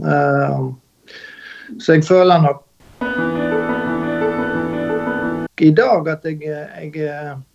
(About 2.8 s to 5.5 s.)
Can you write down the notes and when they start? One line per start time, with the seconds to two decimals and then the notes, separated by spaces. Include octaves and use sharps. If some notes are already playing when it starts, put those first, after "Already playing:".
3.01 B3
3.18 E3
3.35 D4
3.51 A4
3.69 B3
3.86 E3
4.03 D4
4.21 A4
4.38 B3
4.55 E3
4.73 D4
4.89 A4
5.07 B3
5.23 E3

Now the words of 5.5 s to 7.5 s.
i dag at jeg, jeg,